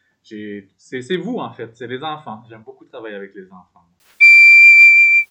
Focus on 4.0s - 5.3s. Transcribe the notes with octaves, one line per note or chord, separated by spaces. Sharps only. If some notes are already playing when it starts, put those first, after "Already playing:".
D7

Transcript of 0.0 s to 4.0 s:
J'ai, c'est, c'est vous, en fait. C'est les enfants. J'aime beaucoup travailler avec les enfants.